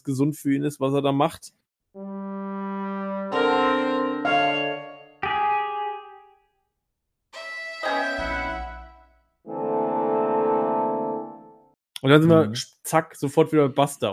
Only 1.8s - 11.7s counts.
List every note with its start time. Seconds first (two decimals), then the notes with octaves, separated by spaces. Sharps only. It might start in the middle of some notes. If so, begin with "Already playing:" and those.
1.96 G3
3.32 D3 C4 A#4
4.25 D3 C#5 D#5 F5
5.23 G4 G#4
7.33 E5
7.83 B3 C#4 D#5 G5
8.18 A#1 E4 F#5
9.47 D3 E3 A3 A#3 C4 A4